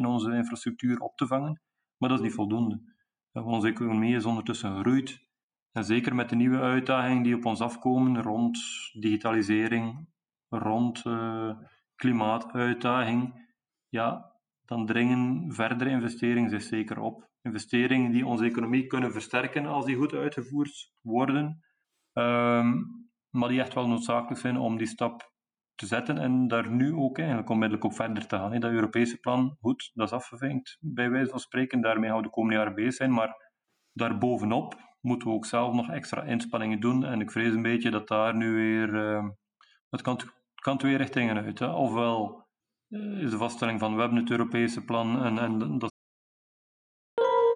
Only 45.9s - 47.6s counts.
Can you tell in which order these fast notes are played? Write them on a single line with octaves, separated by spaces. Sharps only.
A#4 C5 B5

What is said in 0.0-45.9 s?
onze infrastructuur op te vangen. Maar dat is niet voldoende. Onze economie is ondertussen gegroeid. En zeker met de nieuwe uitdagingen die op ons afkomen rond digitalisering, rond uh, klimaatuitdaging, ja, dan dringen verdere investeringen zich zeker op. Investeringen die onze economie kunnen versterken als die goed uitgevoerd worden, um, maar die echt wel noodzakelijk zijn om die stap te zetten en daar nu ook eigenlijk onmiddellijk op verder te gaan. Dat Europese plan, goed, dat is afgevinkt, bij wijze van spreken. Daarmee gaan we de komende jaren bezig zijn, maar daarbovenop moeten we ook zelf nog extra inspanningen doen. En ik vrees een beetje dat daar nu weer, uh, het kan, kan twee richtingen uit. Ofwel uh, is de vaststelling van we hebben het Europese plan en, en dat